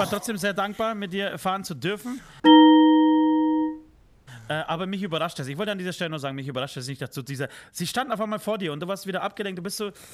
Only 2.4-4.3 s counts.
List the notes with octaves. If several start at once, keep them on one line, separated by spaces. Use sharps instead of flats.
D#4 B4 A#5 A#6 G7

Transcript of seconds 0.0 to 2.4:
war trotzdem sehr dankbar, mit dir fahren zu dürfen.